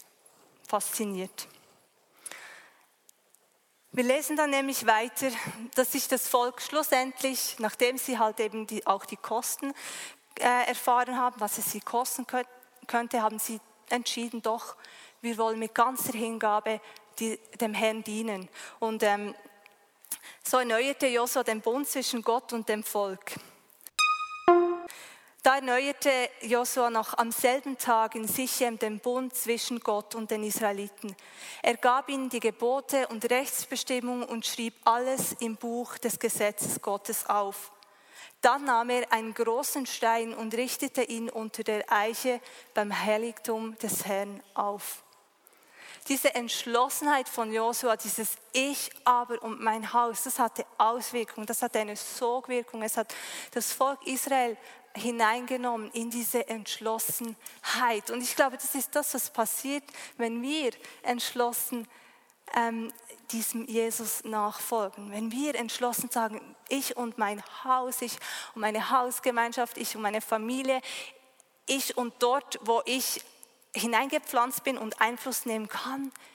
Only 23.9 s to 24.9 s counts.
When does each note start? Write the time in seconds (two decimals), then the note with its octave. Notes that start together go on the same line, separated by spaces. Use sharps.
23.99 D#6
24.48 F4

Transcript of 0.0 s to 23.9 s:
fasziniert. Wir lesen dann nämlich weiter, dass sich das Volk schlussendlich, nachdem sie halt eben die, auch die Kosten äh, erfahren haben, was es sie kosten könnte, haben sie entschieden, doch, wir wollen mit ganzer Hingabe die, dem Herrn dienen. Und ähm, so erneuerte Josua den Bund zwischen Gott und dem Volk.